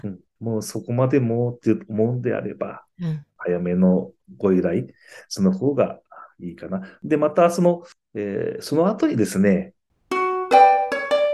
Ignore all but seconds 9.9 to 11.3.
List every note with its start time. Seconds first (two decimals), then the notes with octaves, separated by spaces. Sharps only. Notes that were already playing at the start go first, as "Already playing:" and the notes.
10.11 F#4
10.51 B4 D5 G5
10.92 C#5
11.11 D5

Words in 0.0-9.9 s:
うんもうそこまでもって思うんであれば、うん。早めのご依頼、その方がいいかな。で、また、その、えーその後にですね、